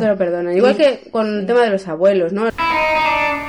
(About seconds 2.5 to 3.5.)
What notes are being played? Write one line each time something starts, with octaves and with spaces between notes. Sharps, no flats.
E4
D#4
D#4
D4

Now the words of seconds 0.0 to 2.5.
te lo perdonan. Igual que con el tema de los abuelos, ¿no?